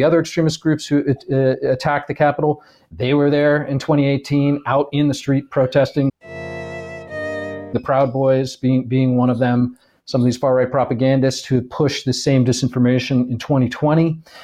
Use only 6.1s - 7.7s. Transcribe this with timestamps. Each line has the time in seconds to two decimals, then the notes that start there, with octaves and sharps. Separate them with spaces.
6.25 F2 C#3 F3 A#3 E5
7.09 G2 D3 G3 A#3 D#5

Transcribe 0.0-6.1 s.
other extremist groups who uh, attacked the Capitol. They were there in 2018, out in the street protesting.